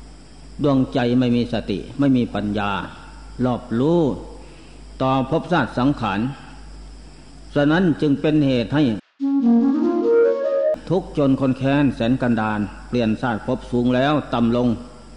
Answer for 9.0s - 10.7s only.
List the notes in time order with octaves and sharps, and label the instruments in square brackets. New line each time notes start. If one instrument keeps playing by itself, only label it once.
[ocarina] C#4
A#3
C#4
D#4
F4
A#4
C#5
D#5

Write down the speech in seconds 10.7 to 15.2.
ทุกจนคนแค้นแสนกันดานเปลี่ยนชาติภพสูงแล้วต่ำลง